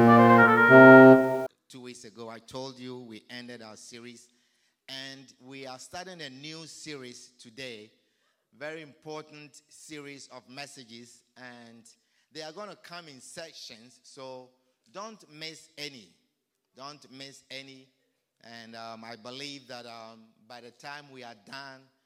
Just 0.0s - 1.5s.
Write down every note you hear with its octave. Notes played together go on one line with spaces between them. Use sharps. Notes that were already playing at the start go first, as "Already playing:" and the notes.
Already playing: A#2
D5
C5
C5
A#4
A4
A#4
C3